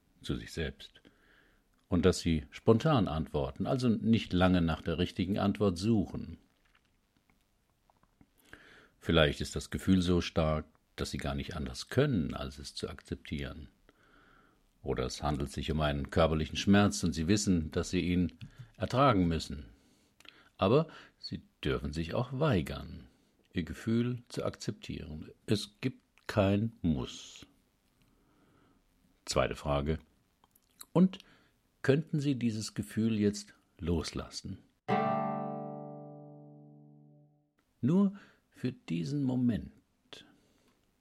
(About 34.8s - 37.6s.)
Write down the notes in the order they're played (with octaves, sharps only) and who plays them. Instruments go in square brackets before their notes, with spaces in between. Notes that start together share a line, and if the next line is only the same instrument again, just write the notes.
[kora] D3 G3 A3